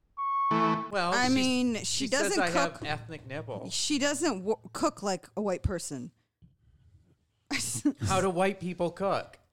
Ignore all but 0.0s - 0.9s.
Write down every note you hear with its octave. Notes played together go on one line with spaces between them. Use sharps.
C#6
E3 A3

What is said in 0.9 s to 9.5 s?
Well, I she's- mean, she says doesn't I cook- have ethnic nipple. She doesn't w- cook like a white person. How do white people cook?